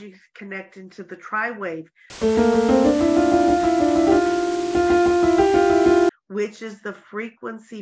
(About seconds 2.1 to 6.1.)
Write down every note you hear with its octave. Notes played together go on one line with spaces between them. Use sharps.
A3
A#3
A3
C4
D4
E4
F4
F4
F4
E4
D4
E4
G4
F4
F4
F4
F4
E4
G4
F4
E4
F4